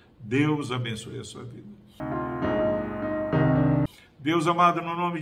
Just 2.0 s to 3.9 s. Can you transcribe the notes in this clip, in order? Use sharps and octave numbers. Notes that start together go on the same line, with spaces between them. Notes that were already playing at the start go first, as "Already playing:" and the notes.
Already playing: D2 C3 D#4
F4
A#1 G#2 F3 D#4
D#4
C2 C3 D#3 D#4
D4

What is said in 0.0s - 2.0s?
Deus abençoe a sua vida.